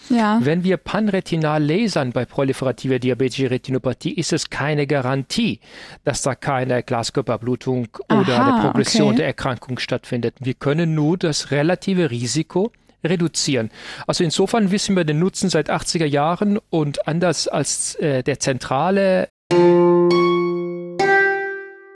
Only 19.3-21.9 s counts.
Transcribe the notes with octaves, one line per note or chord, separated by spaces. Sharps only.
F3
C#6
G4